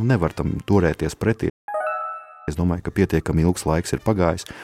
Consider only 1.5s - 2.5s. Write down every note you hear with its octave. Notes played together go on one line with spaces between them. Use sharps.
G#5
D#5
F#5
E6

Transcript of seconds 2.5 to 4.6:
Es domāju, ka pietiekami ilgs laiks ir pagājis,